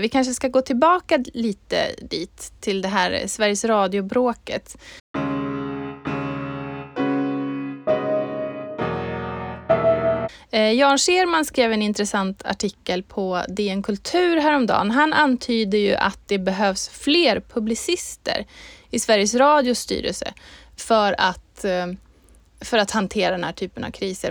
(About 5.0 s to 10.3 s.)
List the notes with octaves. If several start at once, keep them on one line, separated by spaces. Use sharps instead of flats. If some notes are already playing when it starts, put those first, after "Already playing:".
D#2 C#3 G#3 C#4
D#2 C#3 G#3 C#4
C#3 G#3 C#4 F#4 B4
C#3 G#3 C#4 F#4 B4 D#5
E2 B2 F#3 A#3
E2 B2 F#3 A#3 E5